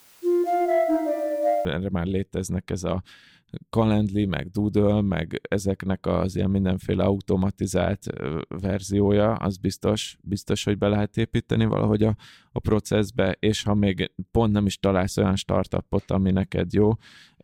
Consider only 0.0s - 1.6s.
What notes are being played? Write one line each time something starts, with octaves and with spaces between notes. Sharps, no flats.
F4
F5
E5
D#4
D5
F5